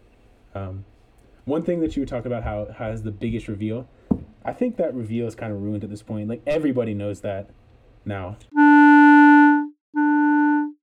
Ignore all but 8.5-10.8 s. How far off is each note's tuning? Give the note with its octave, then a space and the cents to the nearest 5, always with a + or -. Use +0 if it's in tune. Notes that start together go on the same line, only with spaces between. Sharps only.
D4 +0
D4 +10